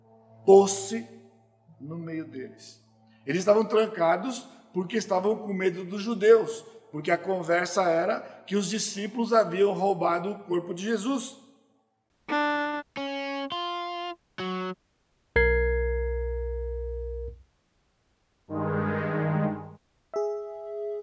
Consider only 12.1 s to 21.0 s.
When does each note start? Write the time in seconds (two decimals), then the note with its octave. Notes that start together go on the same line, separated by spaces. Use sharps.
12.29 D4
12.97 C#4
13.52 F4
14.40 F#3
15.36 B1 A#4 G#6 C7
18.48 G2 D#3 G#3
20.14 G#4 E5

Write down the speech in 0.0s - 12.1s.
pôs-se no meio deles. Eles estavam trancados porque estavam com medo dos judeus, porque a conversa era que os discípulos haviam roubado o corpo de Jesus.